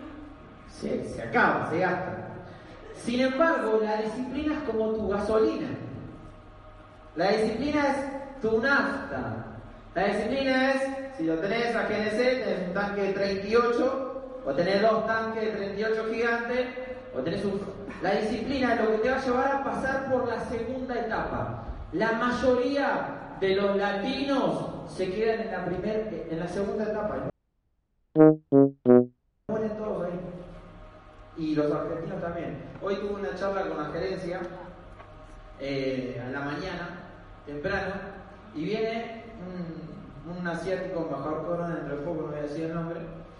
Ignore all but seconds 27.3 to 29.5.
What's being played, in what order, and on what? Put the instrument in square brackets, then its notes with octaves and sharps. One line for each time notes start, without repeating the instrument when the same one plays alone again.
[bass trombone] D#3
C#3
B2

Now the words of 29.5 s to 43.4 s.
mueren todos ahí y los argentinos también. Hoy tuve una charla con la gerencia eh, a la mañana, temprano, y viene un, un asiático embajador corona, entre poco no voy a decir el nombre,